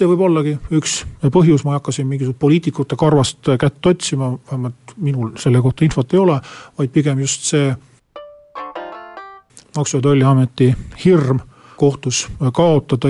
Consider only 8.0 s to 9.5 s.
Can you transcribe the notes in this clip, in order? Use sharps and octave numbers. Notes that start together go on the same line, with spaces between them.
D5
D3 D4 C5 C#6
F3 G3 D#4 F4
A3 F4
G4